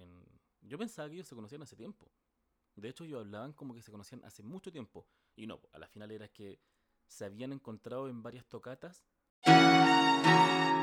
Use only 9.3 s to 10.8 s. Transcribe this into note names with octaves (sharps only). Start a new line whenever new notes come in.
C#3 E3 A#3 C#4 F#4 F#5
A#5
C#3 E3 A#3 C#4 F#4 A#5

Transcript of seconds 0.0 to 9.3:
En... Yo pensaba que ellos se conocían hace tiempo. De hecho, ellos hablaban como que se conocían hace mucho tiempo. Y no, a la final era que se habían encontrado en varias tocatas